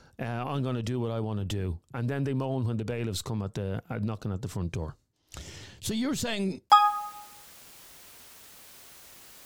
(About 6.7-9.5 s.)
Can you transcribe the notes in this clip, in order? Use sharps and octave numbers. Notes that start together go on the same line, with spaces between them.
G#5 D#6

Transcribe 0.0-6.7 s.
Uh, I'm going to do what I want to do, and then they moan when the bailiffs come at the uh, knocking at the front door. So you're saying